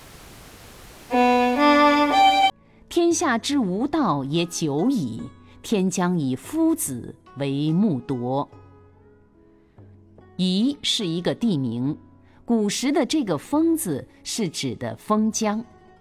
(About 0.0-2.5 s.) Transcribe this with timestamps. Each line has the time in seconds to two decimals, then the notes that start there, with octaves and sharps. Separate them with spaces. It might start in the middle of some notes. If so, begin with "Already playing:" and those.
1.12 B3
1.57 D4
2.13 G5